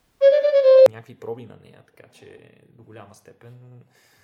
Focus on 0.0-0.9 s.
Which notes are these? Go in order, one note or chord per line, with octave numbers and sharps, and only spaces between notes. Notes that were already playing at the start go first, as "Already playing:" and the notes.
C#5
D5
D5
C#5
C5